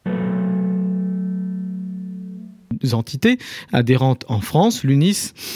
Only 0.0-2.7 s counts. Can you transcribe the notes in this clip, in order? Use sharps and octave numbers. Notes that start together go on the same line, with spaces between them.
F#3 A3 A4 B4